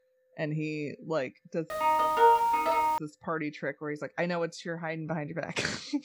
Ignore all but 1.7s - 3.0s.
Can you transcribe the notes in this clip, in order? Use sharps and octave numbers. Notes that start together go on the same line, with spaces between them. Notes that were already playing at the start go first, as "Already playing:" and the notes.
Already playing: D#5
D#4
D#5
A#4 F#5
A#4
D#4
E5
D#4